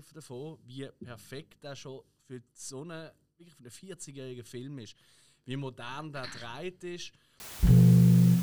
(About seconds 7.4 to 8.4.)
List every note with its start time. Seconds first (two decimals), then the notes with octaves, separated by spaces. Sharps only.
7.63 B2 F3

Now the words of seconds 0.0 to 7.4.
davon, wie perfekt der schon für so einen, wirklich für einen 40-jährigen Film ist. Wie modern der gedreht ist,